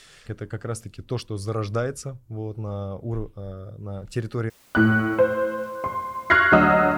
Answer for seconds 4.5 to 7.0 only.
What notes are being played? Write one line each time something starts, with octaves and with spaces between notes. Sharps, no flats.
A2 F#6
C5
C6
C#6 F6 F#6 G#6 A#6 C7
D2 F#3 D#5 E6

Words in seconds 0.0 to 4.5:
Это как раз-таки то, что зарождается вот на, ур... А, на территории